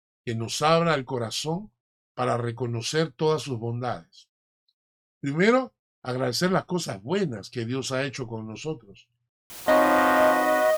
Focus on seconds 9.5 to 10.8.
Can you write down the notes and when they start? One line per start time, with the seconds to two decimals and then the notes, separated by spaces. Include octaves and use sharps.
9.68 F3 C4 D#4 F#4 B4 C#5 D#5